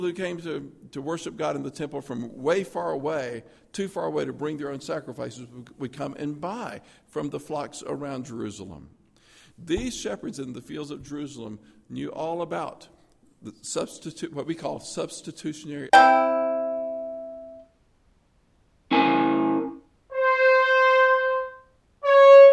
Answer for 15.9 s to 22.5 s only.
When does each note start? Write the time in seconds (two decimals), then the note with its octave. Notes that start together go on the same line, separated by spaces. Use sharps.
15.93 C4 E4 G5
18.91 C#4 E4 A#4 G#5
20.13 C5
22.05 C#5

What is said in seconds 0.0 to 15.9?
who came to, to worship God in the temple from way far away, too far away to bring their own sacrifices, would come and buy from the flocks around Jerusalem. These shepherds in the fields of Jerusalem knew all about the substitute, what we call substitutionary